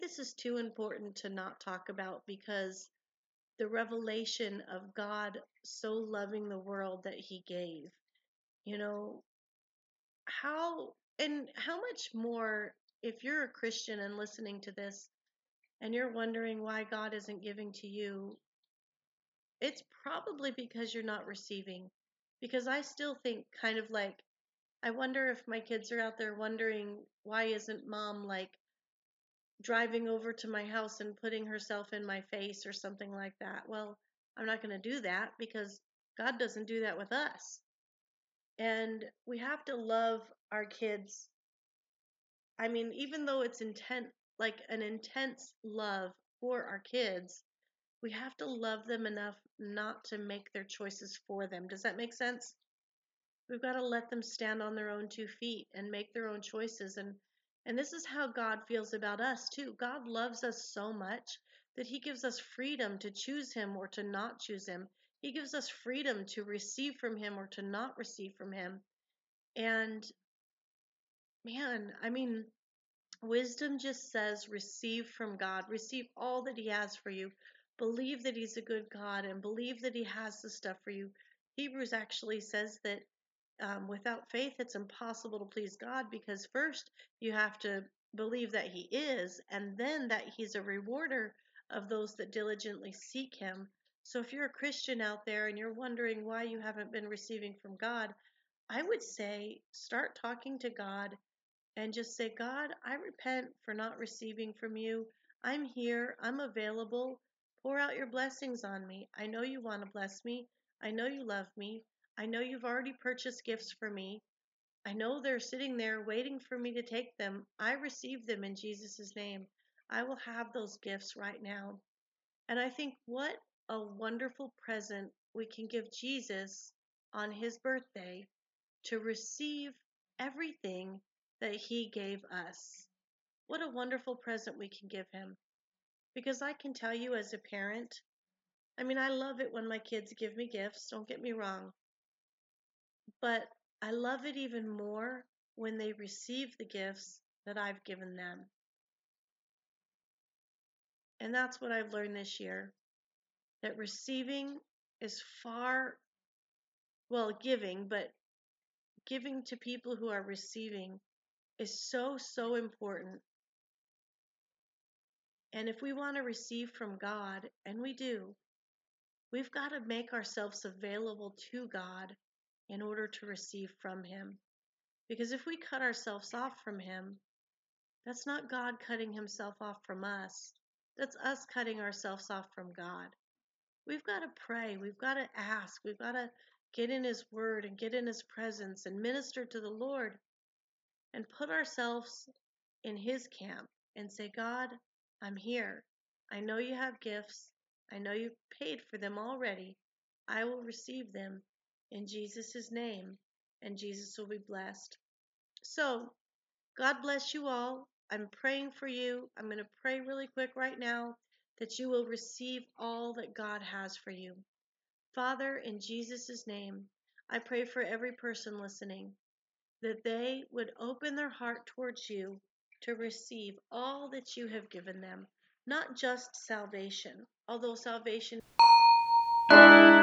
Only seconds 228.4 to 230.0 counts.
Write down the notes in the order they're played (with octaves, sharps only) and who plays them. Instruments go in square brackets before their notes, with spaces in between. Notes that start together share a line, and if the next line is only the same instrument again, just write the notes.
[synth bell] A#5
[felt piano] G#3 D4 [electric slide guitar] E4 [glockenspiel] F#6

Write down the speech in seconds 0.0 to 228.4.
this is too important to not talk about because the revelation of God so loving the world that He gave, you know, how and how much more if you're a Christian and listening to this and you're wondering why God isn't giving to you, it's probably because you're not receiving. Because I still think, kind of like, I wonder if my kids are out there wondering why isn't mom like driving over to my house and putting herself in my face or something like that. Well, I'm not going to do that because God doesn't do that with us. And we have to love our kids. I mean, even though it's intent, like an intense love for our kids, we have to love them enough not to make their choices for them. Does that make sense? We've got to let them stand on their own two feet and make their own choices and and this is how God feels about us too. God loves us so much that he gives us freedom to choose him or to not choose him. He gives us freedom to receive from him or to not receive from him. And man, I mean, wisdom just says receive from God, receive all that he has for you. Believe that he's a good God and believe that he has the stuff for you. Hebrews actually says that um, without faith, it's impossible to please God because first you have to believe that He is, and then that He's a rewarder of those that diligently seek Him. So if you're a Christian out there and you're wondering why you haven't been receiving from God, I would say start talking to God and just say, God, I repent for not receiving from you. I'm here, I'm available. Pour out your blessings on me. I know you want to bless me. I know you love me. I know you've already purchased gifts for me. I know they're sitting there waiting for me to take them. I receive them in Jesus' name. I will have those gifts right now. And I think what a wonderful present we can give Jesus on his birthday to receive everything that he gave us. What a wonderful present we can give him. Because I can tell you as a parent, I mean, I love it when my kids give me gifts, don't get me wrong. But I love it even more when they receive the gifts that I've given them. And that's what I've learned this year that receiving is far, well, giving, but giving to people who are receiving is so, so important. And if we want to receive from God, and we do, we've got to make ourselves available to God in order to receive from Him. Because if we cut ourselves off from Him, that's not God cutting Himself off from us. That's us cutting ourselves off from God. We've got to pray. We've got to ask. We've got to get in His Word and get in His presence and minister to the Lord and put ourselves in His camp and say, God, I'm here. I know you have gifts. I know you paid for them already. I will receive them in Jesus' name, and Jesus will be blessed. So, God bless you all. I'm praying for you. I'm going to pray really quick right now that you will receive all that God has for you. Father, in Jesus' name, I pray for every person listening that they would open their heart towards you to receive all that you have given them, not just salvation, although salvation